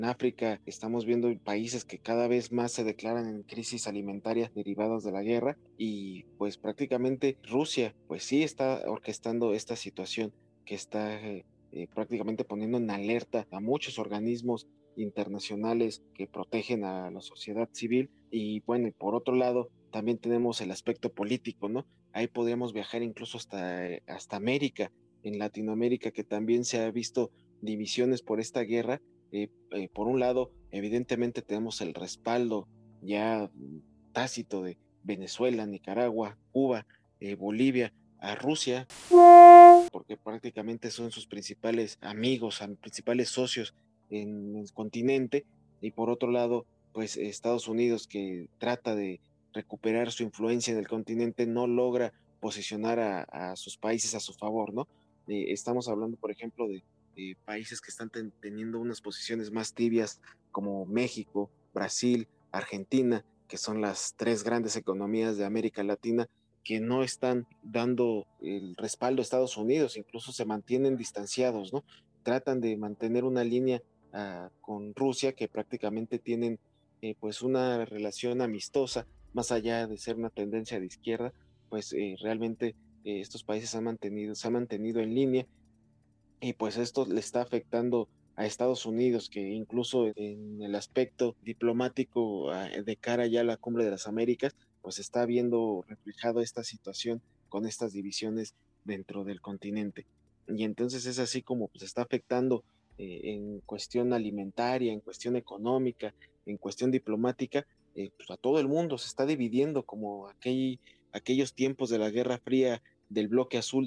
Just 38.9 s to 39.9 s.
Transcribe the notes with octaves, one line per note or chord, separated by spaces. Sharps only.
F4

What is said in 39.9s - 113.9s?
porque prácticamente son sus principales amigos, principales socios en el continente, y por otro lado, pues Estados Unidos que trata de recuperar su influencia en el continente no logra posicionar a, sus países a su favor, ¿no? Eh, estamos hablando, por ejemplo, de, países que están teniendo unas posiciones más tibias como México, Brasil, Argentina, que son las tres grandes economías de América Latina, que no están dando el respaldo a Estados Unidos, incluso se mantienen distanciados, ¿no? Tratan de mantener una línea ah, con Rusia que prácticamente tienen eh, pues una relación amistosa, más allá de ser una tendencia de izquierda, pues eh, realmente eh, estos países han mantenido, se han mantenido en línea y pues esto le está afectando a Estados Unidos, que incluso en el aspecto diplomático ah, de cara ya a la cumbre de las Américas, pues está viendo reflejado esta situación con estas divisiones dentro del continente. Y entonces es así como pues está afectando eh, en cuestión alimentaria, en cuestión económica, en cuestión diplomática, eh, pues a todo el mundo, se está dividiendo como aquel, aquellos tiempos de la Guerra Fría del bloque azul,